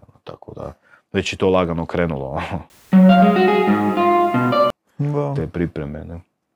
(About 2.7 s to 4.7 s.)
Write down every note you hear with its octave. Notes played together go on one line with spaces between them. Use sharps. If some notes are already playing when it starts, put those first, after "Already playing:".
F#3
F5
G#3
F#4
G#4
G#2
F4
B2
D5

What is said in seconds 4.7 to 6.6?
Da. te pripreme. Ne?